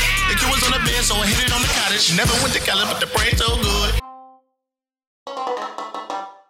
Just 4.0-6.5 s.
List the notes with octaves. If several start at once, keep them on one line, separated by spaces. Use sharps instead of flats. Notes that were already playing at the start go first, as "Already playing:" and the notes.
Already playing: C4
C#4
C4
B3
G#3
A3
A3
A3
G3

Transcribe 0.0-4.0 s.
the kid was on the bed, so I hit it on the cottage. She never went to college, but the brain so good.